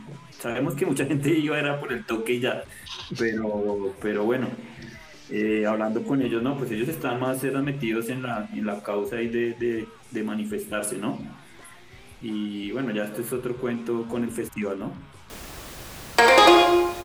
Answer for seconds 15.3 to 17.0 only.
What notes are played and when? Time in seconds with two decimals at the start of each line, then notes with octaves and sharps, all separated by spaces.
16.18 A#3
16.28 C4
16.38 G#4
16.47 F4